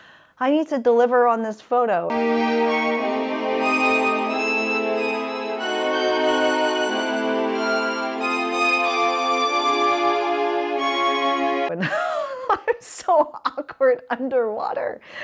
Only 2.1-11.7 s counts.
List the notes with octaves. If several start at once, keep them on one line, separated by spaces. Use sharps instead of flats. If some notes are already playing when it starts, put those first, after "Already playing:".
Already playing: A#3 D#4 G4
G5
C#6
A3 C4 D#4 G4
D#6
A3 C4 E4 G#4 E6
D#6
E6
C4 D#4 F#4 A4 F#6
G6
F#6
A3 C4 E4 G4
F6
C4 F4 A4 D#6
D#6
D6
D4 F4 G#4
C#4 F4 G#4 C#6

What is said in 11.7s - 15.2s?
And I'm so awkward underwater,